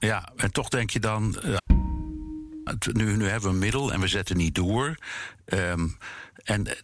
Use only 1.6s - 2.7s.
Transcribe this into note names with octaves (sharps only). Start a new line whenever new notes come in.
D#4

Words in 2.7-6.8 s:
nu, nu hebben we een middel en we zetten niet door. Um, en